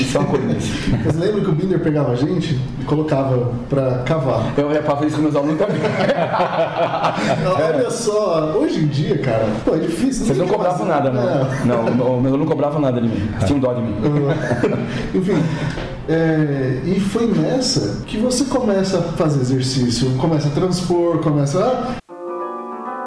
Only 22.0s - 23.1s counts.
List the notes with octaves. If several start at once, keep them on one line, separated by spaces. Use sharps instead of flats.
F3 D4
F#3 A#3 B4 D6
A#3 B4 D5 G#5
D5
A3 F#4
B3 C4 B4